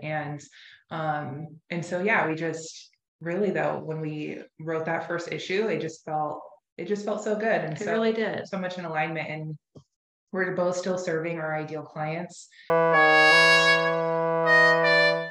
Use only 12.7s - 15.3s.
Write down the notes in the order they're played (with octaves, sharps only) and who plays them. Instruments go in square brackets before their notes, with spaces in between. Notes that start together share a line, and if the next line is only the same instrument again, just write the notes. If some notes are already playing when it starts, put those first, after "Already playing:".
Already playing: [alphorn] E3
[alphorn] D#3 [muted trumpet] C#5
[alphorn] E3
[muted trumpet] D#5
D5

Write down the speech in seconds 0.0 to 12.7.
And um, and so yeah, we just really though when we wrote that first issue, it just felt it just felt so good and it so, really did so much in alignment and we're both still serving our ideal clients